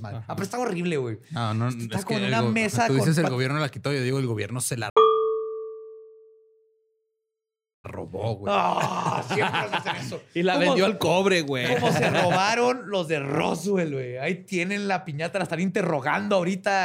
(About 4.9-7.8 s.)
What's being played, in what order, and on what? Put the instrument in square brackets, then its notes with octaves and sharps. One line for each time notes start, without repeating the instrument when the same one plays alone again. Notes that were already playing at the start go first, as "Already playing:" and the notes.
[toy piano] A4 C#6 D6